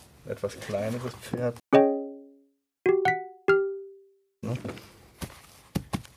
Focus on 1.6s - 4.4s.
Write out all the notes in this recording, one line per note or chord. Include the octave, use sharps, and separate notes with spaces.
C#4 G#4 C#5 D#5 G5
F#4 G4
F#5 B6
G4 F6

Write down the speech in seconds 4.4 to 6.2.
Ne?